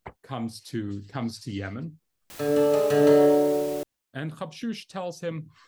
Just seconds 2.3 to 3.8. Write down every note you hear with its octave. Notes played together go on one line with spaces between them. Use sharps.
D3
D4
G#3
D3
F#3